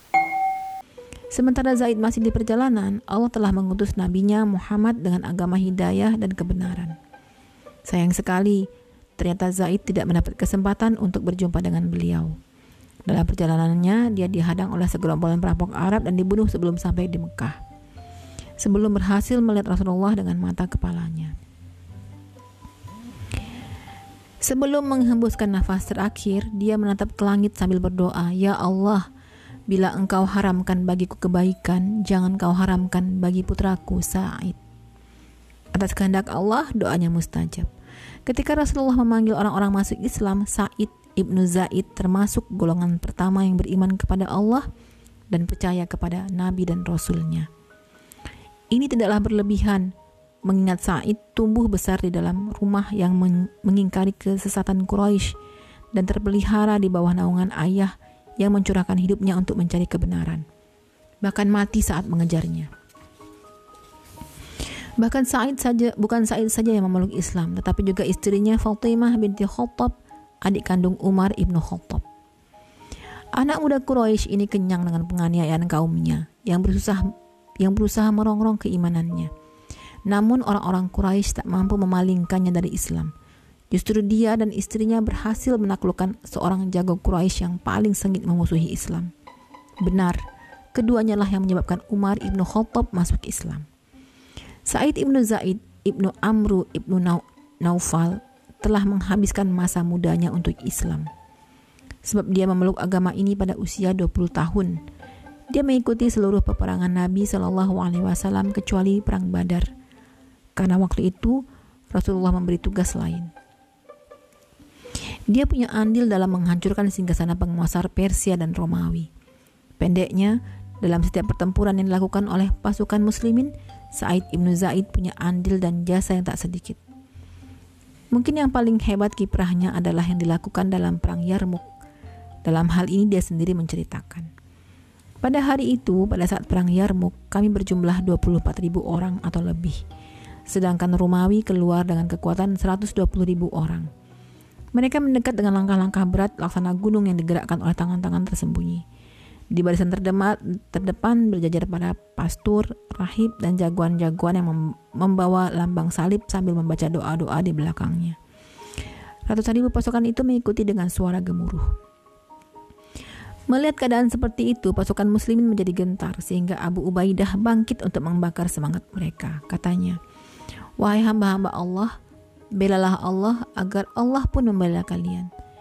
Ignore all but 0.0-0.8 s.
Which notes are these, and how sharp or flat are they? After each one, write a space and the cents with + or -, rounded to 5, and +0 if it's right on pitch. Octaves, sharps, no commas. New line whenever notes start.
G5 -40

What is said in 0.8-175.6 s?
Sementara Zaid masih di perjalanan, Allah telah mengutus nabinya Muhammad dengan agama hidayah dan kebenaran. Sayang sekali, ternyata Zaid tidak mendapat kesempatan untuk berjumpa dengan beliau. Dalam perjalanannya, dia dihadang oleh segerombolan perampok Arab dan dibunuh sebelum sampai di Mekah. Sebelum berhasil melihat Rasulullah dengan mata kepalanya. Sebelum menghembuskan nafas terakhir, dia menatap ke langit sambil berdoa, "Ya Allah, bila Engkau haramkan bagiku kebaikan, jangan Kau haramkan bagi putraku Sa'id." Atas kehendak Allah, doanya mustajab. Ketika Rasulullah memanggil orang-orang masuk Islam, Sa'id ibnu Zaid termasuk golongan pertama yang beriman kepada Allah dan percaya kepada Nabi dan Rasulnya. Ini tidaklah berlebihan mengingat Said tumbuh besar di dalam rumah yang mengingkari kesesatan Quraisy dan terpelihara di bawah naungan ayah yang mencurahkan hidupnya untuk mencari kebenaran. Bahkan mati saat mengejarnya. Bahkan Said saja bukan Said saja yang memeluk Islam, tetapi juga istrinya Fatimah binti Khattab, adik kandung Umar ibnu Khattab. Anak muda Quraisy ini kenyang dengan penganiayaan kaumnya yang berusaha yang berusaha merongrong keimanannya. Namun orang-orang Quraisy tak mampu memalingkannya dari Islam. Justru dia dan istrinya berhasil menaklukkan seorang jago Quraisy yang paling sengit memusuhi Islam. Benar, keduanya lah yang menyebabkan Umar ibnu Khattab masuk Islam. Said ibnu Zaid ibnu Amru ibnu Naufal telah menghabiskan masa mudanya untuk Islam sebab dia memeluk agama ini pada usia 20 tahun. Dia mengikuti seluruh peperangan Nabi Shallallahu Alaihi Wasallam kecuali perang Badar, karena waktu itu Rasulullah memberi tugas lain. Dia punya andil dalam menghancurkan singgasana penguasa Persia dan Romawi. Pendeknya, dalam setiap pertempuran yang dilakukan oleh pasukan muslimin, Said ibnu Zaid punya andil dan jasa yang tak sedikit. Mungkin yang paling hebat kiprahnya adalah yang dilakukan dalam perang Yarmuk dalam hal ini dia sendiri menceritakan. Pada hari itu, pada saat perang Yarmuk, kami berjumlah 24 ribu orang atau lebih. Sedangkan Romawi keluar dengan kekuatan 120 ribu orang. Mereka mendekat dengan langkah-langkah berat laksana gunung yang digerakkan oleh tangan-tangan tersembunyi. Di barisan terdemat, terdepan berjajar para pastur, rahib, dan jagoan-jagoan yang membawa lambang salib sambil membaca doa-doa di belakangnya. Ratusan ribu pasukan itu mengikuti dengan suara gemuruh. Melihat keadaan seperti itu, pasukan muslimin menjadi gentar sehingga Abu Ubaidah bangkit untuk membakar semangat mereka. Katanya, Wahai hamba-hamba Allah, belalah Allah agar Allah pun membela kalian.